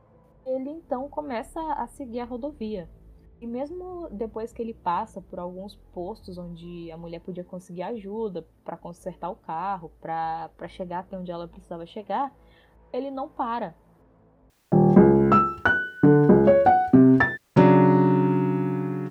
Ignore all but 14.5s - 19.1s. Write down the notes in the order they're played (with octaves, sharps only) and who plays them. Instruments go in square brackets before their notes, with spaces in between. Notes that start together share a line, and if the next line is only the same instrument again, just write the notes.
[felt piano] D#1
C#2
E6
F#6
D3
C#2
C#5
F#5
C3
A6
C#3 F#3 D4